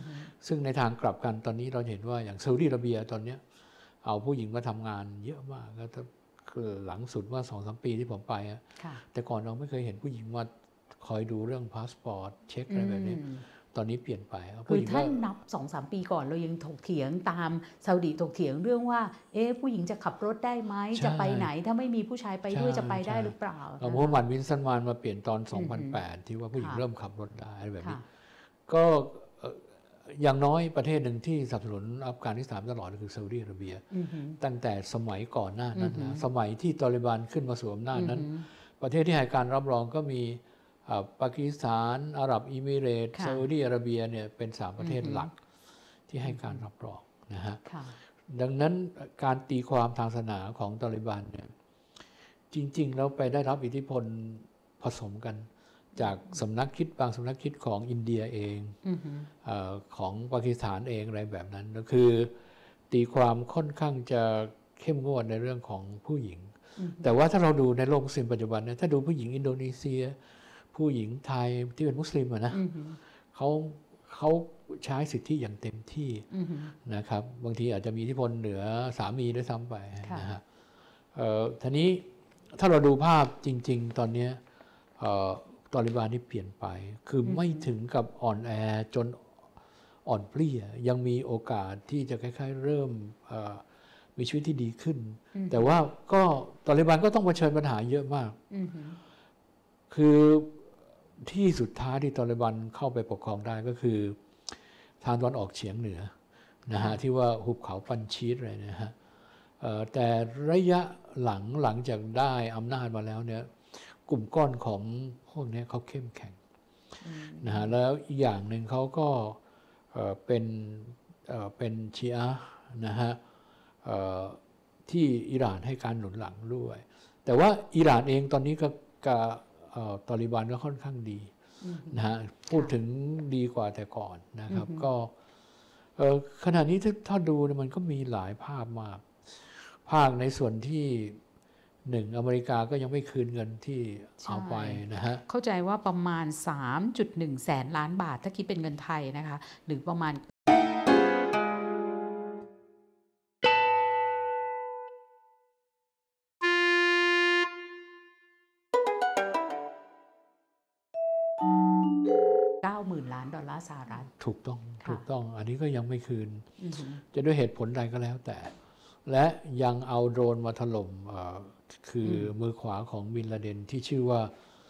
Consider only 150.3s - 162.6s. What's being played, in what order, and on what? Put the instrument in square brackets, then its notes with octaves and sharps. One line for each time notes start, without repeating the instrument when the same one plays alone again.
[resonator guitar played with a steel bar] A3 F#5 G5 [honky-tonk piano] D#4 E4
[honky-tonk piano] G3 F4 G#4 [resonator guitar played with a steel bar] B3 C#4 C5
[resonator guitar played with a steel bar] G#3
[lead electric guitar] B4 A5
[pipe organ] F4
[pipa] B4
G#4
F#5
G3
E4
D3
[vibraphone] E5
F#3 D#4 F#5 A5
D4
G#4 A4 B4 C5 F#5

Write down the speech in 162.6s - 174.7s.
90,000 ล้านดอลลาร์สหรัฐ ถูกต้องค่ะถูกต้อง อันนี้ก็ยังไม่คืน อือหือจะด้วยเหตุผลใดก็แล้วแต่และยังเอาโดรนมาถล่มเอ่อคืออมือขวาของบินลาเดนที่ชื่อว่า